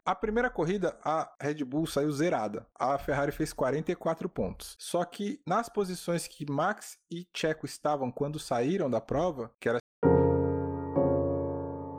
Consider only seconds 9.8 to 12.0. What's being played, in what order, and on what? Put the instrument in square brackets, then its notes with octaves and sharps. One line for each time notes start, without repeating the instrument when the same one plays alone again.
[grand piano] F2 C#3 F3 A#4
F2 C#3 F3 C#5